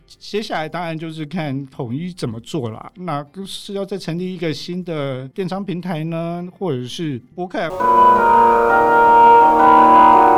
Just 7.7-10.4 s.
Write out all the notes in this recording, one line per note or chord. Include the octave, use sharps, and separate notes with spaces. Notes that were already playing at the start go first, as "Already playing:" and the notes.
Already playing: F#3 G#4 C#5
A#2 B4
G#3 B4
G#3 A#4
A#2
A#2
D#3 A#4
D#3
A#3
A#3
D#3 C#5
D#3 B4
A#2 B4
A#3 G#4
A#2 F#4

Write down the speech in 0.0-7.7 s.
接下来当然就是看统一怎么做了。那是要再成立一个新的电商平台呢，或者是伯克莱？